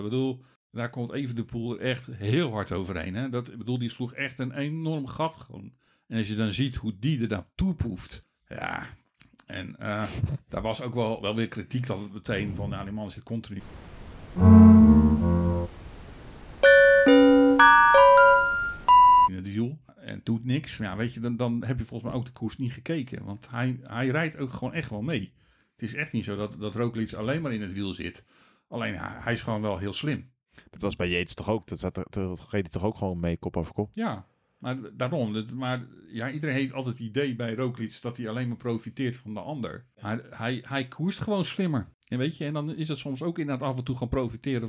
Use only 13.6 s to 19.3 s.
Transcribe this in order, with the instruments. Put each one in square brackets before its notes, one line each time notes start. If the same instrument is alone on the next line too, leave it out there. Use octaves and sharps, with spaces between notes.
[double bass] F#2 A3
D#2
F2
[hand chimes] C#5 F#6 A6
C#4 B4
A#5 D6 F#6 G#6
C#5 B5
F6
B5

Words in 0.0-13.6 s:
Ik bedoel, daar komt even de poel er echt heel hard overheen. Hè? Dat, ik bedoel, die sloeg echt een enorm gat gewoon. En als je dan ziet hoe die er naartoe poeft. Ja, en eh, daar was ook wel, wel weer kritiek dat meteen van, nou, die man zit continu